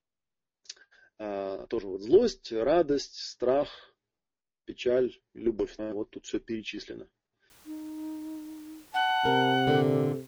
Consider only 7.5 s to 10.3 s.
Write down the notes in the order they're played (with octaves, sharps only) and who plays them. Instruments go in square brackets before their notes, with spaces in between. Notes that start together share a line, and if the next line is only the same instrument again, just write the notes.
[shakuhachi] D#4
[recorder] F#5 [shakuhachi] A5
[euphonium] C3 [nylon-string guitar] A#4
[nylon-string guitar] A#2 D3 [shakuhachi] A4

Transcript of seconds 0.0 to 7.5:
а, тоже вот злость, радость, страх, печаль, любовь. Вот тут все перечислено.